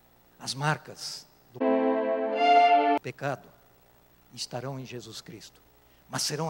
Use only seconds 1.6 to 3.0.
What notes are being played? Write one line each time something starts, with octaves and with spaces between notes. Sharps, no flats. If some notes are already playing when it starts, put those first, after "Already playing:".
Already playing: A3 C4 E4
D4 A4 F5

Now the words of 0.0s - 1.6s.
As marcas do